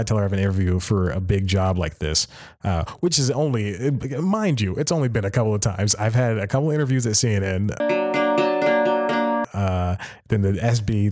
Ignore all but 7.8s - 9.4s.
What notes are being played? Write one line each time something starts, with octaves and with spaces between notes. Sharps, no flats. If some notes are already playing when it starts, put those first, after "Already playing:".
Already playing: A#3 D4
F#3
A#3 D4
F#3 A5
A#3 D4
F#3
A#3 D4